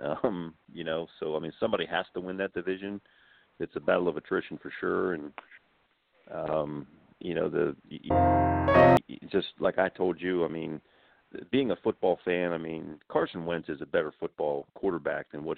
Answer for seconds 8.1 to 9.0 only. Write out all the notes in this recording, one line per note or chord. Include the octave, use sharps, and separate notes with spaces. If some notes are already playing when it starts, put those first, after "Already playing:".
Already playing: F2 C3 D#3 F5
C#5
C3 F3 D#5